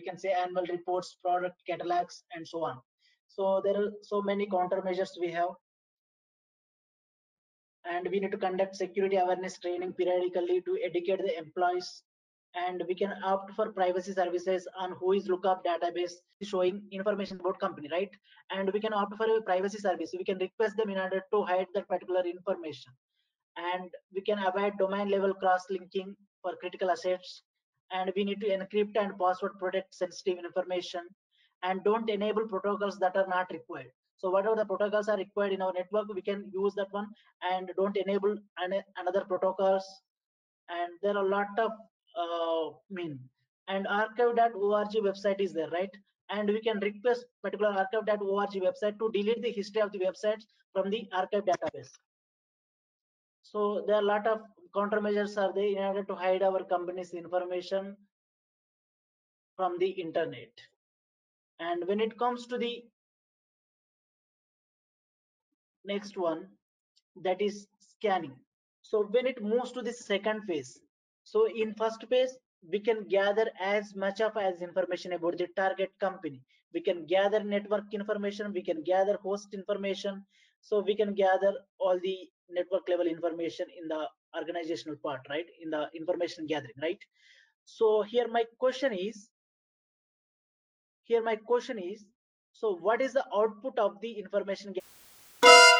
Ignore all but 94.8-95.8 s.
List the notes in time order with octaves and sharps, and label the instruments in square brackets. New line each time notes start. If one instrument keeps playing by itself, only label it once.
[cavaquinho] B4 E5 [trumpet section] F5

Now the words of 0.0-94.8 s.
can say annual reports, product catalogs and so on. So there are so many countermeasures we have. And we need to conduct security awareness training periodically to educate the employees. And we can opt for privacy services on Whoislookup database showing information about company right? And we can opt for a privacy service. We can request them in order to hide that particular information. And we can avoid domain level cross linking for critical assets. And we need to encrypt and password protect sensitive information and don't enable protocols that are not required. So whatever the protocols are required in our network we can use that one and don't enable any, another protocols. And there are a lot of uh, mean and archive.org website is there right? And we can request particular archive.org website to delete the history of the websites from the archive database. So there are a lot of countermeasures are there in order to hide our company's information from the internet and when it comes to the next one that is scanning. So when it moves to the second phase so in first phase we can gather as much of as information about the target company. We can gather network information we can gather host information. So we can gather all the network level information in the organizational part right? In the information gathering right? So here my question is here my question is so what is the output of the information